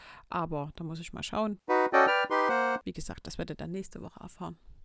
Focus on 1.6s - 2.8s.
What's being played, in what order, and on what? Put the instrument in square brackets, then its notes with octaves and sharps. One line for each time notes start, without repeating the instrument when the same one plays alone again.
[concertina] D#4 F#4 B4
C#4 F#4 A4 D5 D#5 G5
B4 D5 G5 F6
D#4 G4 B4 C6
A#3 C5 F#5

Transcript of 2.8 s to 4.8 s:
Wie gesagt, das werdet ihr dann nächste Woche erfahren.